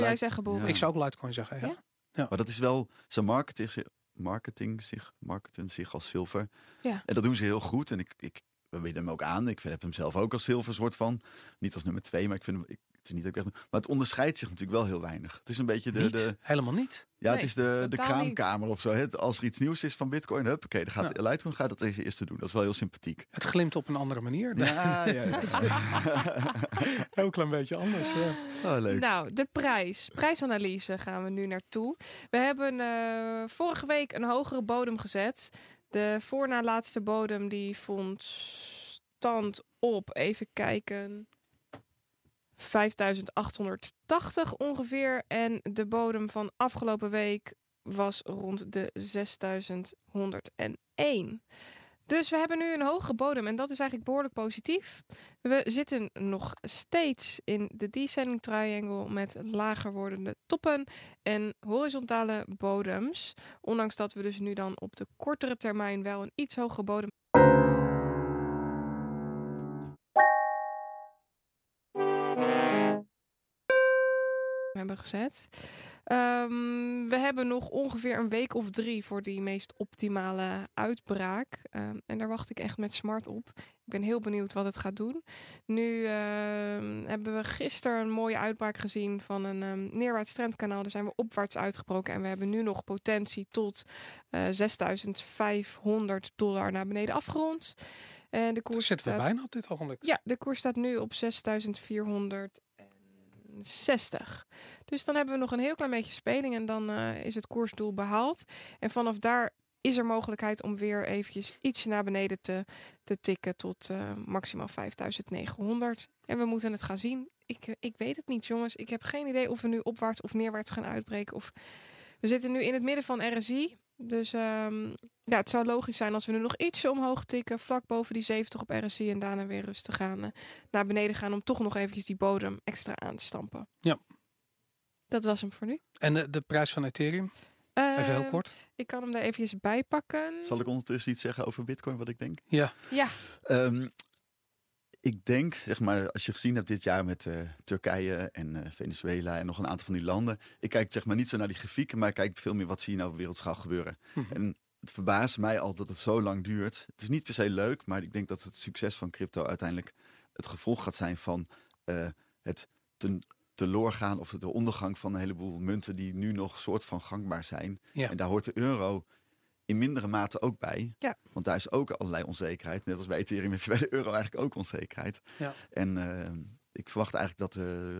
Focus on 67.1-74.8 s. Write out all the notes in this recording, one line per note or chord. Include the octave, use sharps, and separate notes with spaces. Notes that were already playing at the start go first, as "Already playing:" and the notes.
D2 C#3 B4 C5 A#5
D#5 G5 G#5 C#6 G6 A#6
D3 B3 G4
C3 D#3 B3
G#3
C5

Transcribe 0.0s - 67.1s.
jij zeggen? Ja. Ik zou ook Litecoin zeggen. Ja. Ja? Maar dat is wel, ze marketing, zich- marketing zich, marketen zich als zilver. Ja. En dat doen ze heel goed. En ik, ik we bieden hem ook aan. Ik heb hem zelf ook als zilver soort van. Niet als nummer twee, maar ik vind hem. Ik, is niet dat ik echt, maar het onderscheidt zich natuurlijk wel heel weinig. Het is een beetje de, Niet, de helemaal niet. ja, het is de, de niet. kraamkamer of zo. hè. Als er iets nieuws is van Bitcoin, hup, oké, dan gaat Litecoin gaat dat deze eerste doen. Dat is wel heel sympathiek. Het glimt op een andere manier. Ja, ja, ja. Heel klein beetje anders. Ja. Oh, leuk. Nou, de prijs. Prijsanalyse gaan we nu naartoe. We hebben eh, vorige week een hogere bodem gezet. De voorna laatste bodem die vond stand op, even kijken, 5880 ongeveer. En de bodem van afgelopen week was rond de 6101. Dus we hebben nu een hogere bodem en dat is eigenlijk behoorlijk positief. We zitten nog steeds in de descending triangle met lager wordende toppen en horizontale bodems. Ondanks dat we dus nu dan op de kortere termijn wel een iets hogere bodem